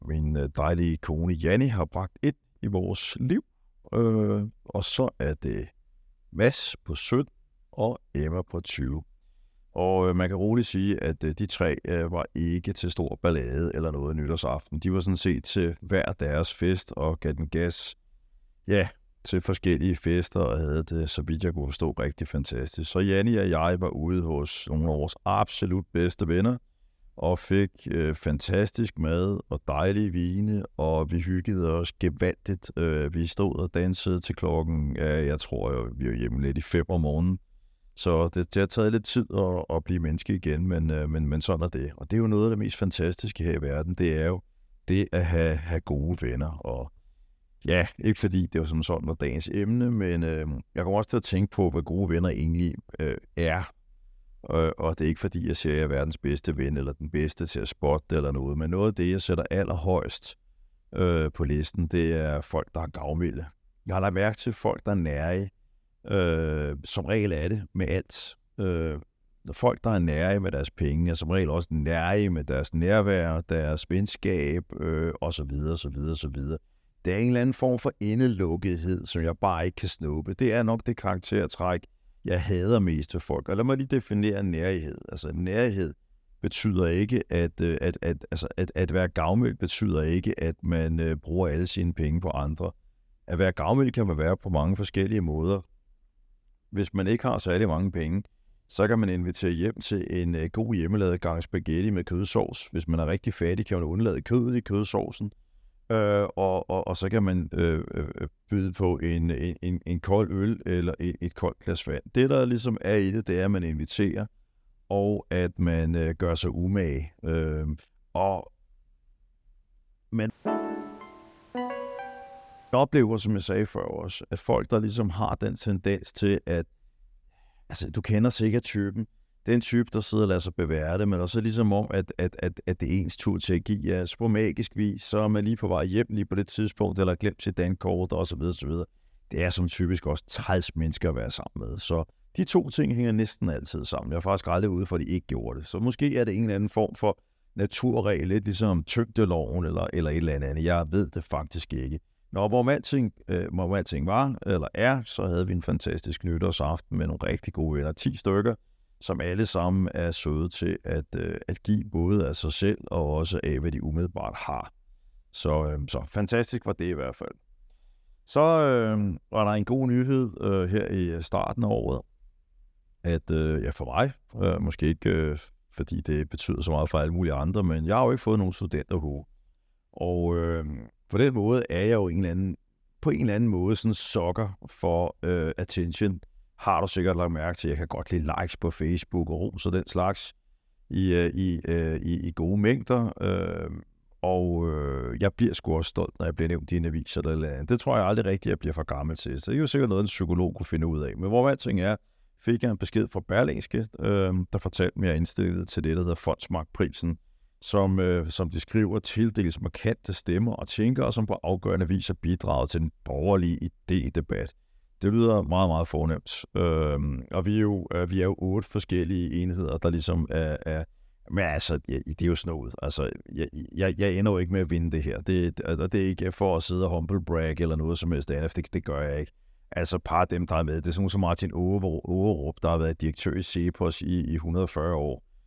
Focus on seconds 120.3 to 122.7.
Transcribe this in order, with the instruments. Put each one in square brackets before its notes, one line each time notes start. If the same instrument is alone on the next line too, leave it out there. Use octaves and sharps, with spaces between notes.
[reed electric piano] G#3 A3 D4 E4 F#4 A4
C6
B3 B5
B4 C#5
G5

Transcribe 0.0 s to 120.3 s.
min øh, dejlige kone Janni har bragt ind i vores liv. Øh, og så er det Mads på 17 og Emma på 20. Og øh, man kan roligt sige, at øh, de tre øh, var ikke til stor ballade eller noget nytårsaften. De var sådan set til hver deres fest og gav den gas, ja, til forskellige fester og havde det, så vidt jeg kunne forstå, rigtig fantastisk. Så Janni og jeg var ude hos nogle af vores absolut bedste venner og fik øh, fantastisk mad og dejlige vine, og vi hyggede os gevaldigt. Øh, vi stod og dansede til klokken, ja, jeg tror, vi var hjemme lidt i fem om morgenen så det, det har taget lidt tid at, at blive menneske igen, men, øh, men, men sådan er det. Og det er jo noget af det mest fantastiske her i verden, det er jo det at have, have gode venner. Og ja, ikke fordi det var som sådan var dagens emne, men øh, jeg kommer også til at tænke på, hvad gode venner egentlig øh, er. Og, og det er ikke fordi, jeg siger, at jeg er verdens bedste ven, eller den bedste til at spotte eller noget, men noget af det, jeg sætter allerhøjst øh, på listen, det er folk, der er gavmilde. Jeg har lagt mærke til folk, der er nære Øh, som regel er det med alt. Øh, folk, der er nære med deres penge, er som regel også nære med deres nærvær, deres venskab øh, osv. osv. osv. Det er en eller anden form for indelukkethed, som jeg bare ikke kan snuppe. Det er nok det karaktertræk, jeg hader mest ved folk. Og lad mig lige definere nærhed. Altså nærhed betyder ikke, at, øh, at, at, altså, at, at være gavmild betyder ikke, at man øh, bruger alle sine penge på andre. At være gavmild kan man være på mange forskellige måder hvis man ikke har særlig mange penge, så kan man invitere hjem til en øh, god hjemmelavet gang spaghetti med kødsovs. Hvis man er rigtig fattig, kan man undlade kødet i kødsovsen. Øh, og, og, og så kan man øh, øh, byde på en, en, en kold øl eller et, et koldt glas vand. Det, der ligesom er i det, det er, at man inviterer, og at man øh, gør sig umage. Øh, og man